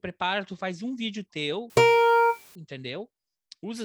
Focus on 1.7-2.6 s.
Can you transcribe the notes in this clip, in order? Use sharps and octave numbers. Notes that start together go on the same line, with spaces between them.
A#4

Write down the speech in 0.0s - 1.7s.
prepara, tu faz um vídeo teu,